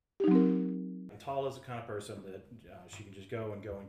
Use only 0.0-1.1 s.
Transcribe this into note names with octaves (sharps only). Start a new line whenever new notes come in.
F#3 C4 D#4 G4 A#4